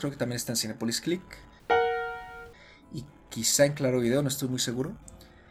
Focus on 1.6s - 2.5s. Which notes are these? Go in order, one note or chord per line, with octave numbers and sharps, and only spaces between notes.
A#4 F#5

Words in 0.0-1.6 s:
Creo que también está en Cinepolis Click.